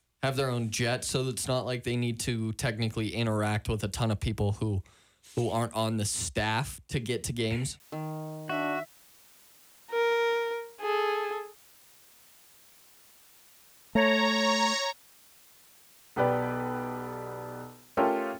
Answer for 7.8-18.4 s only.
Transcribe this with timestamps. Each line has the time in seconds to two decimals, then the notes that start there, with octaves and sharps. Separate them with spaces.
7.92 D#3
8.49 D4 F#4 E5
9.91 A#4
10.81 G#4 A4
13.95 A3 C#5 A#5
16.16 B1 B3 G4 B4 D5
17.97 A3 C#4 F4 G4 A4 A#4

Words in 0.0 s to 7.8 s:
have their own jet, so it's not like they need to technically interact with a ton of people who who aren't on the staff to get to games.